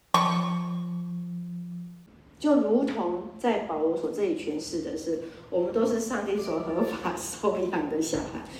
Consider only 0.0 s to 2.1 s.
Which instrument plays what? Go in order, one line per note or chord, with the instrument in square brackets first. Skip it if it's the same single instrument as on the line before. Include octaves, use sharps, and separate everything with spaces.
[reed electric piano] F3 [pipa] C#6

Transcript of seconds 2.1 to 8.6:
就如同在保罗所这里诠释的是，我们都是上帝所合法收养的小孩。